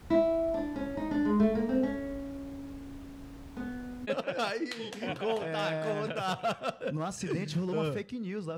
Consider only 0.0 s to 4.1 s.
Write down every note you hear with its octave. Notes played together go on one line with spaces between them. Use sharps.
E4
D4
C#4
D#4
D4
G#3
A3
A#3
C4
C#4
B3